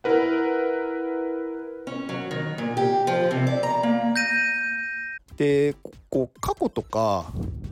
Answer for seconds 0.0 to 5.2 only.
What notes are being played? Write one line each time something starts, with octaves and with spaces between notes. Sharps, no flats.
E4 A#4 B4 F#5
C#4
F#3
D#3
A#2
G4
F3
C3
D5
A#5
A#3
G6 A#6 D#7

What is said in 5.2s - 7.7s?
でこう過去とか